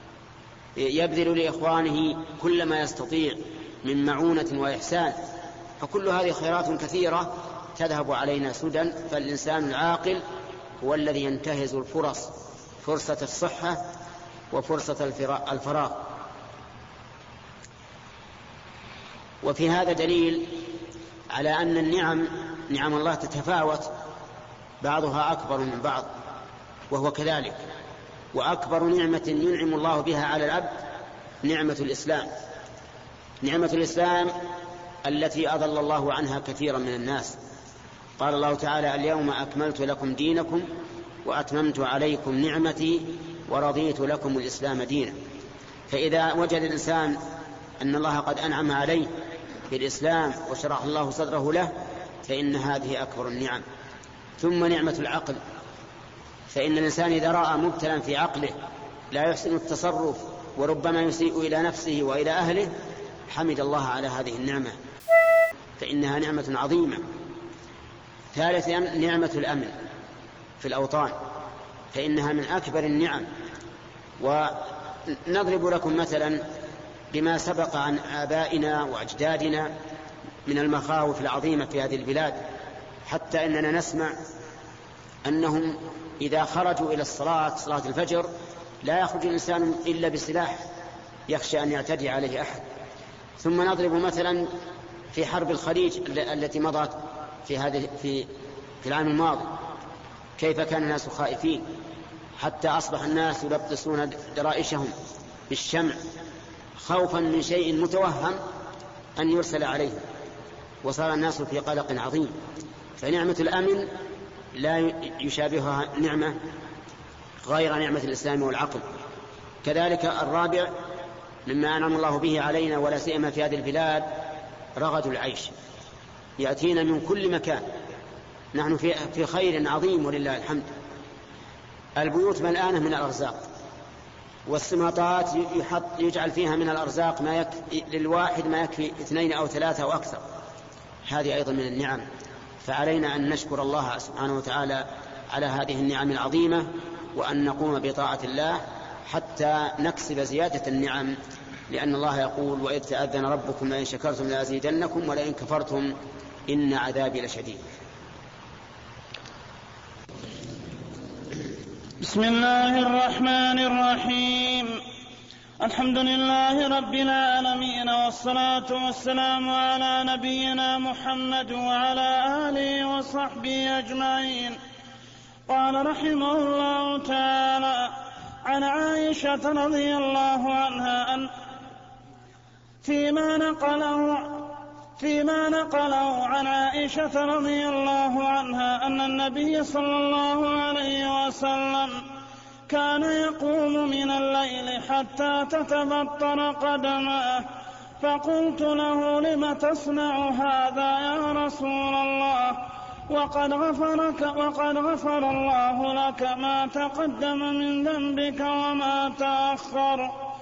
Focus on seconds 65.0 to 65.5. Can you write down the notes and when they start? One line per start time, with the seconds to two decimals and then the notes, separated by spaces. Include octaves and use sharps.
65.08 E5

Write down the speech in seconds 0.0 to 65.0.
يبذل لإخوانه كل ما يستطيع من معونة وإحسان. فكل هذه خيرات كثيرة تذهب علينا سدى فالإنسان العاقل هو الذي ينتهز الفرص فرصة الصحة وفرصة الفراغ وفي هذا دليل على أن النعم نعم الله تتفاوت بعضها أكبر من بعض وهو كذلك. وأكبر نعمة ينعم الله بها على العبد نعمة الإسلام. نعمة الإسلام التي أضل الله عنها كثيرا من الناس. قال الله تعالى اليوم أكملت لكم دينكم وأتممت عليكم نعمتي ورضيت لكم الإسلام دينا. فإذا وجد الإنسان أن الله قد أنعم عليه بالإسلام وشرح الله صدره له فإن هذه أكبر النعم. ثم نعمة العقل. فإن الإنسان إذا رأى مبتلا في عقله لا يحسن التصرف وربما يسيء إلى نفسه وإلى أهله حمد الله على هذه النعمة